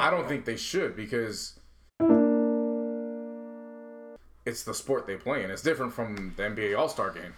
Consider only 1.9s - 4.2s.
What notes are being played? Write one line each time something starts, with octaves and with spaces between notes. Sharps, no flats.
E4
A#3 D4